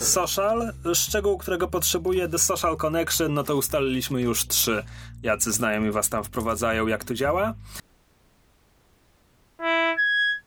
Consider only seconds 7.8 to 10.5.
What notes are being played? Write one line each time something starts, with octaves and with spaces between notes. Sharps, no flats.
E4
G#6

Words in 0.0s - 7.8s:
social, szczegół, którego potrzebuje The Social Connection, no to ustaliliśmy już trzy. Jacy znajomi was tam wprowadzają, jak to działa.